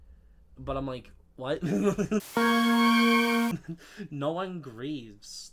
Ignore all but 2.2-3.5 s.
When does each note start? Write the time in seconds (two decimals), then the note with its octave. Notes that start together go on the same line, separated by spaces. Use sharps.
2.37 A#3 C#6 G6 G#6
2.75 C#6 G6 D7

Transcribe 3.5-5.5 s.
no one grieves.